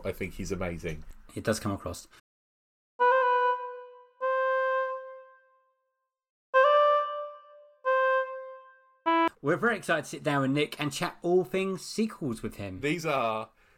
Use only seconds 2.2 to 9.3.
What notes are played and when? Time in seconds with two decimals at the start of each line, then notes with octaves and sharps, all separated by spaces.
3.00 B4
3.12 C5
3.22 B4
4.22 C5
6.55 C5
6.64 D5
7.86 C5
9.07 E4